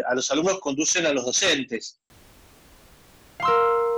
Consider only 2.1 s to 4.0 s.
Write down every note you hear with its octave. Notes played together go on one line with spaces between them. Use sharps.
A#4 F5 C6 E6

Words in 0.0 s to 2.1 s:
a los alumnos, conducen a los docentes.